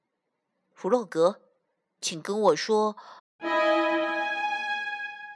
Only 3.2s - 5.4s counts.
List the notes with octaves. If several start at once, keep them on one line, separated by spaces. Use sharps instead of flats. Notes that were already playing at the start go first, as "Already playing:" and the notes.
E4 D#5 G#5
G#5